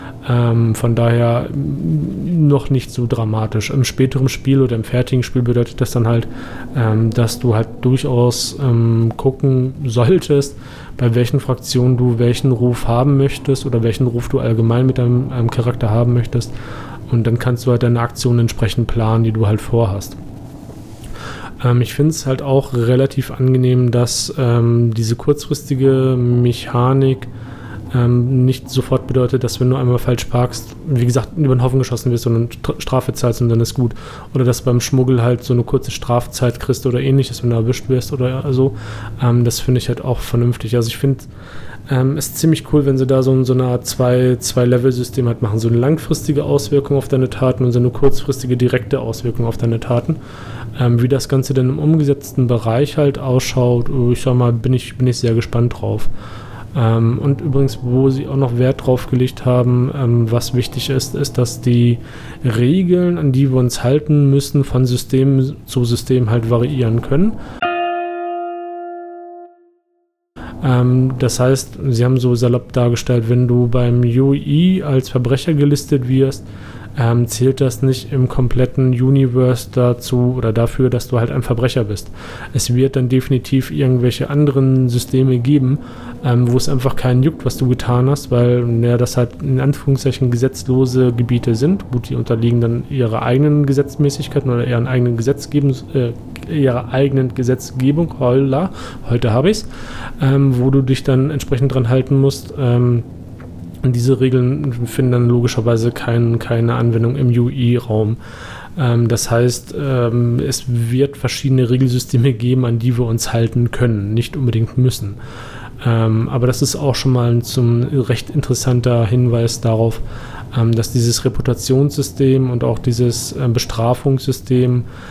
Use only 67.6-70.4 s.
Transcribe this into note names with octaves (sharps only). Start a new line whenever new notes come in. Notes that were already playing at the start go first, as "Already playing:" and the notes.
F4 D#5 F5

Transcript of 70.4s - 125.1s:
Ähm, das heißt, sie haben so salopp dargestellt, wenn du beim UI als Verbrecher gelistet wirst, ähm, zählt das nicht im kompletten Universe dazu oder dafür, dass du halt ein Verbrecher bist. Es wird dann definitiv irgendwelche anderen Systeme geben, ähm, wo es einfach keinen juckt, was du getan hast, weil ja, das halt in Anführungszeichen gesetzlose Gebiete sind. Gut, die unterliegen dann ihrer eigenen Gesetzmäßigkeiten oder ihren eigenen Gesetzgebung, äh, ihrer eigenen Gesetzgebung, holla, heute habe ich es, ähm, wo du dich dann entsprechend dran halten musst. Ähm, diese Regeln finden dann logischerweise kein, keine Anwendung im UI-Raum. Ähm, das heißt, ähm, es wird verschiedene Regelsysteme geben, an die wir uns halten können, nicht unbedingt müssen. Ähm, aber das ist auch schon mal ein zum recht interessanter Hinweis darauf, ähm, dass dieses Reputationssystem und auch dieses äh, Bestrafungssystem